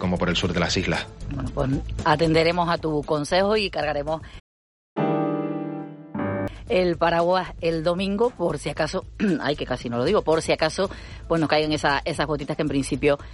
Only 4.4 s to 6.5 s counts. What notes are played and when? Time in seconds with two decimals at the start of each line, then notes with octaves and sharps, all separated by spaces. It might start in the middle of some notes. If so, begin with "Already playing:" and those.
4.96 D#3 E3 G3 D4 E4 G#4
6.15 G#1 G2